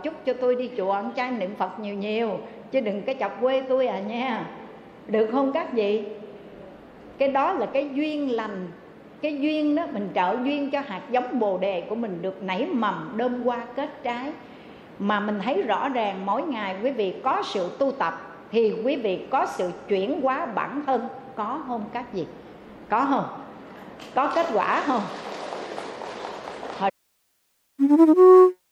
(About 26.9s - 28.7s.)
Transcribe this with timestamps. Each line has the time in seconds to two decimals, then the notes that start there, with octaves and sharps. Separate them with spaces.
27.79 C#4
27.88 D4
27.97 E4
28.06 D#4
28.16 F#4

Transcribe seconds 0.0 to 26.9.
chúc cho tôi đi chùa ăn chay niệm phật nhiều nhiều. Chứ đừng cái chọc quê tôi à nha. Được không các vị? Cái đó là cái duyên lành. Cái duyên đó mình trợ duyên cho hạt giống bồ đề của mình được nảy mầm, đơm qua kết trái. Mà mình thấy rõ ràng mỗi ngày quý vị có sự tu tập thì quý vị có sự chuyển hóa bản thân, có không các vị có không? Có kết quả không? Hồi